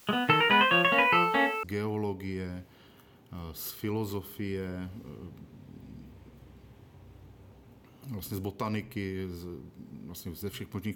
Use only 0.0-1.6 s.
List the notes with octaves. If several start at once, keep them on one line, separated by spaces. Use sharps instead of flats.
G#3
B3
D#3 A4
A#4
G#3 B3 B4
C5
F3 C#5
C#5
A#3 C#4
B4
F3 A4
A#3 C#4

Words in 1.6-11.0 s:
geologie, z filozofie, vlastně z botaniky, z, vlastně ze všech možných